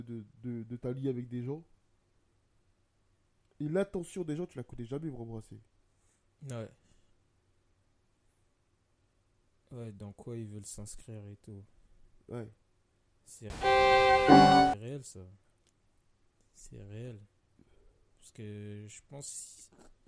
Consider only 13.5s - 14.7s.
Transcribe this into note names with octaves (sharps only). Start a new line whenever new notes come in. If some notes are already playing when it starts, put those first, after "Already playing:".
G4 C5
D3 G3 C#4 F#5